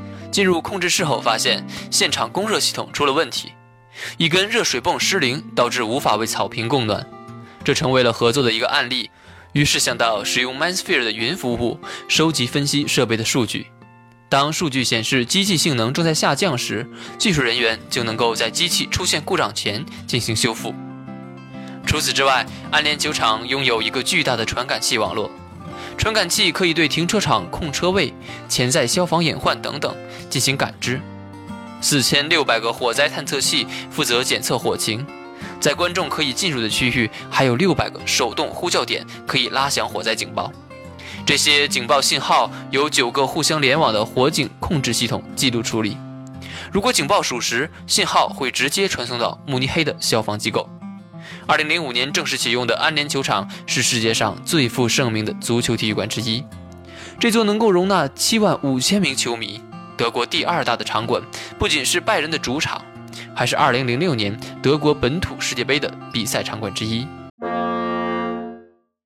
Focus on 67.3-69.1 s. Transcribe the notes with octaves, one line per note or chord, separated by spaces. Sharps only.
F2 A#3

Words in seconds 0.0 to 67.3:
进入控制室后，发现现场供热系统出了问题，一根热水泵失灵，导致无法为草坪供暖，这成为了合作的一个案例。于是想到使用 MindSphere 的云服务，收集分析设备的数据。当数据显示机器性能正在下降时，技术人员就能够在机器出现故障前进行修复。除此之外，安联酒厂拥有一个巨大的传感器网络。传感器可以对停车场空车位、潜在消防隐患等等进行感知。四千六百个火灾探测器负责检测火情，在观众可以进入的区域，还有六百个手动呼叫点可以拉响火灾警报。这些警报信号由九个互相联网的火警控制系统记录处理。如果警报属实，信号会直接传送到慕尼黑的消防机构。二零零五年正式启用的安联球场是世界上最负盛名的足球体育馆之一。这座能够容纳七万五千名球迷、德国第二大的场馆，不仅是拜仁的主场，还是二零零六年德国本土世界杯的比赛场馆之一。